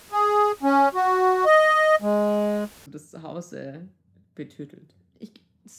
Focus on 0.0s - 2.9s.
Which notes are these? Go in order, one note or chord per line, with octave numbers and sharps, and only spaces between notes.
G#4
C#4
F#4
D#5
G#3